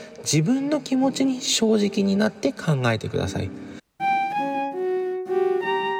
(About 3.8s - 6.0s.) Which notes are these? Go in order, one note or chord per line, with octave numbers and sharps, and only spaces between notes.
G5
C#4 G#5
F#4
F#4 G4
G4 A#5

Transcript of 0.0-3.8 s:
自分の気持ちに正直になって考えてください。